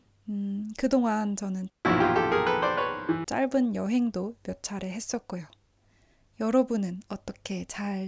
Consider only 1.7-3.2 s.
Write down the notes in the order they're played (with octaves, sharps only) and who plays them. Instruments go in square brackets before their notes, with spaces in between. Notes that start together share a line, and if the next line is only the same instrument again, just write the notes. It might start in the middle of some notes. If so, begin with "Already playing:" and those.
[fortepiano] B1 A#2 F3 E4 F#4
F4 G4
G4 A4
G#4 A#4
A4 B4
C5 D5
B4 C#5
E3